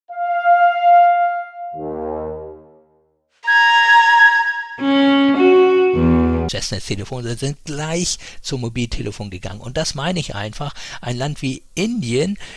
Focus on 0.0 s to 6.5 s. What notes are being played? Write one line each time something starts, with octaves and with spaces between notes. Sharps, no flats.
F5
D#2
A#5 G#6
C#4
F#4
E2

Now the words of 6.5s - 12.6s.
Festnetztelefon, sondern sind gleich zum Mobiltelefon gegangen. Und das meine ich einfach. Ein Land wie Indien